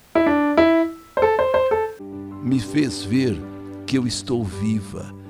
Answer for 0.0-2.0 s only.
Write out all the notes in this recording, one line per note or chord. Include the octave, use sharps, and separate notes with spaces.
E4
D4
E4
C5
A4
C5
C5
A4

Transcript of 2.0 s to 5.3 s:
me fez ver que eu estou viva